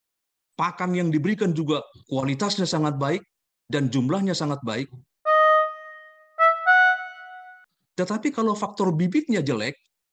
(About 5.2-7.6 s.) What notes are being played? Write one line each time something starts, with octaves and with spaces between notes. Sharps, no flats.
D#5
E5
F#5